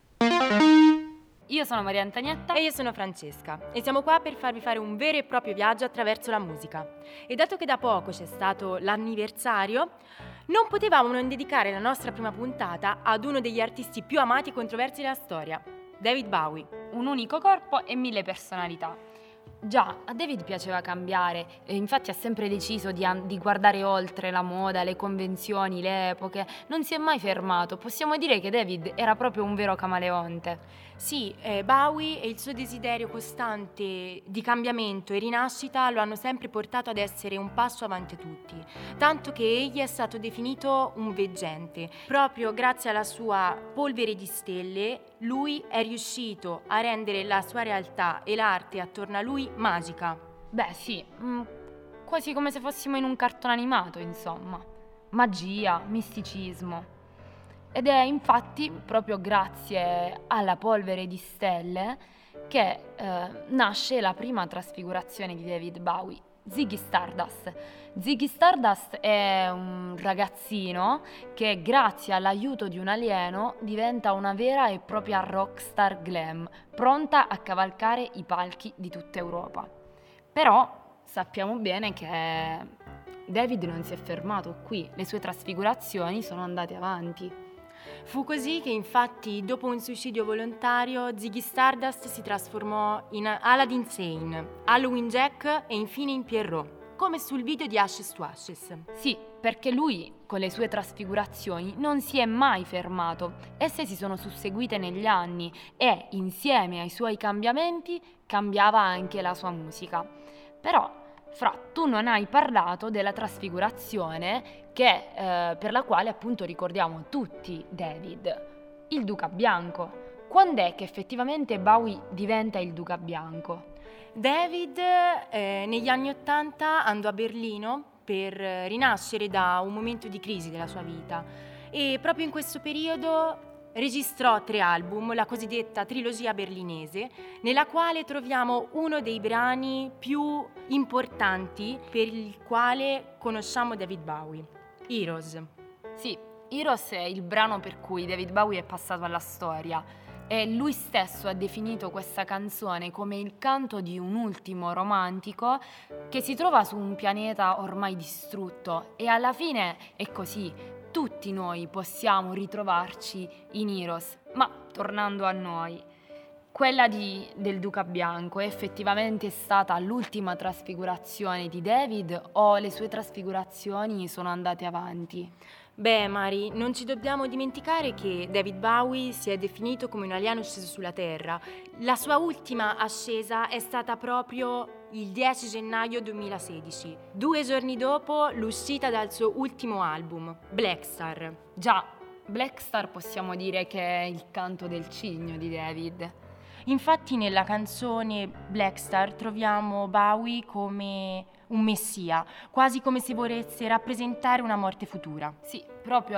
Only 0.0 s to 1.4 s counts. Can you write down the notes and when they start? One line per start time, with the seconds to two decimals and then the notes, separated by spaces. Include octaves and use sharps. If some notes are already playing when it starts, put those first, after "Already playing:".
0.21 A#3
0.31 F4
0.40 C4
0.50 G#3
0.60 D#4